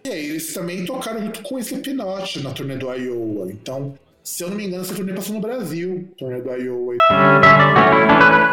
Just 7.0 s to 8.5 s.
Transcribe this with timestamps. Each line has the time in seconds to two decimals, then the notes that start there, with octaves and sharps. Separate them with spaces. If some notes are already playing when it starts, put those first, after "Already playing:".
Already playing: E5
7.10 D3 G3 C#4
7.43 D3 G3 C#4 E5
7.60 D5
7.76 E3 A3 C#4 F#4
7.92 E4
8.09 E3 A3 C#4 D4
8.21 B4
8.31 B4